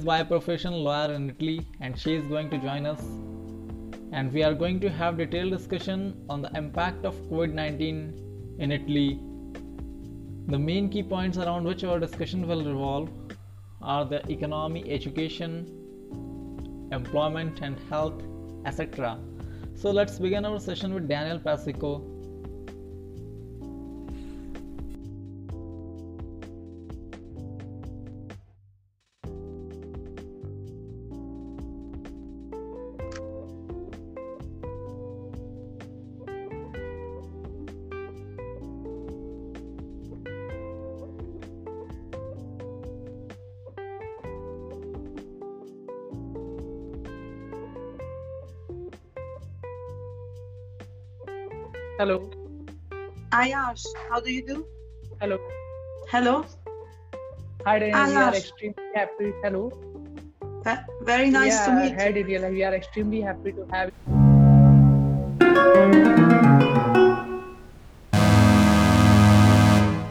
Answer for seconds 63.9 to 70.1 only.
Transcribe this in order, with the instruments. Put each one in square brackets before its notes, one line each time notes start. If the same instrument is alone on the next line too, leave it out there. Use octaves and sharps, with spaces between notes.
[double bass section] C#2
[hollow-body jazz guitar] F4
C#5
G3
D#4
A#3
E3
A#3
C#3
B4
A#2
F#4
[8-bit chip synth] E2 G#2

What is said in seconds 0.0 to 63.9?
by profession lawyer in Italy and she is going to join us. And we are going to have detailed discussion on the impact of COVID-19 in Italy. The main key points around which our discussion will revolve are the economy, education, employment and health, etc. So let's begin our session with Danielle Persico Hello. Hi Ash, how do you do? Hello. Hello. Hi, Daniel. Hi, we are extremely happy. Hello. Very nice yeah, to meet Hi, you. Daniel. We are extremely happy to have